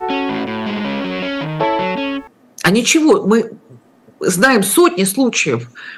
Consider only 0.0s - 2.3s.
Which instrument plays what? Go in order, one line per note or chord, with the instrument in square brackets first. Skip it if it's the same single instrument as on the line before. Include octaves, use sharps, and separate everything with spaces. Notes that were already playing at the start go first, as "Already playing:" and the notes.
Already playing: [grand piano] F#4 A4
[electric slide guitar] C#4
A2
A2
G#3
C#4
F#3
C#4
D#3
[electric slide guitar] E4 [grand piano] A4 C#5
[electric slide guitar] F#3
C#4